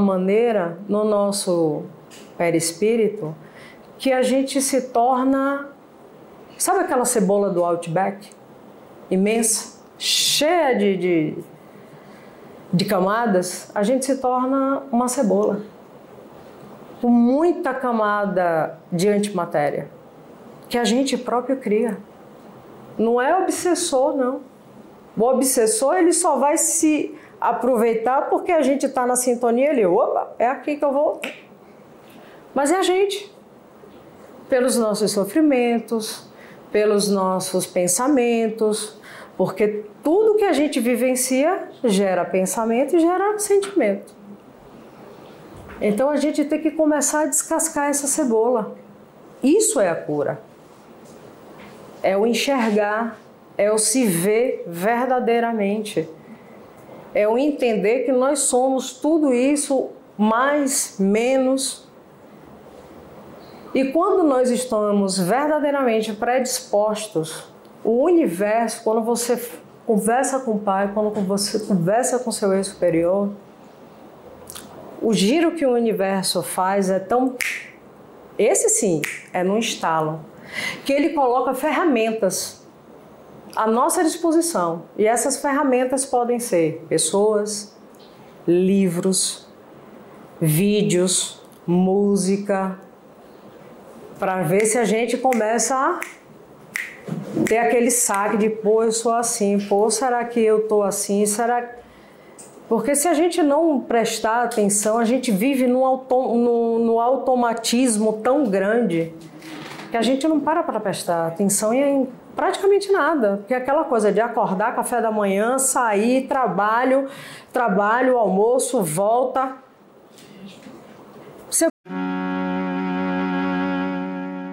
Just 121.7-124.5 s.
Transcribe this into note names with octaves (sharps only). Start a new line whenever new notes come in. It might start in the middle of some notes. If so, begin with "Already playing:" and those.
F#3 C#4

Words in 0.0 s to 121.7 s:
maneira no nosso perispírito que a gente se torna. Sabe aquela cebola do Outback? Imensa, cheia de, de de camadas, a gente se torna uma cebola com muita camada de antimatéria que a gente próprio cria. Não é obsessor, não. O obsessor ele só vai se aproveitar porque a gente está na sintonia. Ele, opa, é aqui que eu vou. Mas é a gente, pelos nossos sofrimentos, pelos nossos pensamentos, porque tudo que a gente vivencia gera pensamento e gera sentimento. Então a gente tem que começar a descascar essa cebola. Isso é a cura. É o enxergar, é o se ver verdadeiramente. É o entender que nós somos tudo isso, mais, menos. E quando nós estamos verdadeiramente predispostos o universo, quando você conversa com o Pai, quando você conversa com seu eu superior, o giro que o universo faz é tão. Esse sim, é no instalo. Que ele coloca ferramentas à nossa disposição. E essas ferramentas podem ser pessoas, livros, vídeos, música, para ver se a gente começa a ter aquele saque de, pô, eu sou assim, pô, será que eu tô assim? Será Porque se a gente não prestar atenção, a gente vive no, auto, no, no automatismo tão grande que a gente não para para prestar atenção em praticamente nada. Porque aquela coisa de acordar, café da manhã, sair, trabalho, trabalho, almoço, volta. Você